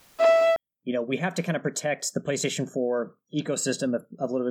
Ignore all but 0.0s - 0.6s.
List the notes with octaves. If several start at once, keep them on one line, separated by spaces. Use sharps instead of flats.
E5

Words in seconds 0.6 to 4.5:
you know, we have to kind of protect the PlayStation 4 ecosystem of, of Little